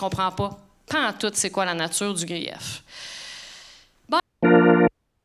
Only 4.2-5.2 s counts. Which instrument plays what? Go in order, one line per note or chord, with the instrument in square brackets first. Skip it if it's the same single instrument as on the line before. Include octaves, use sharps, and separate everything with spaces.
[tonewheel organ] F3 A#3 D4 F4 A#4